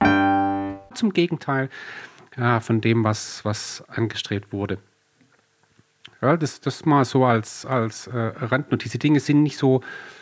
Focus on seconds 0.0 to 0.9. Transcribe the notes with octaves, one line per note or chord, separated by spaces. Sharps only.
G2 G5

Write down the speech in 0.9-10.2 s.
zum Gegenteil ja, von dem, was, was angestrebt wurde. Ja, das, das mal so als, als äh, Randnotiz. Die Dinge sind nicht so,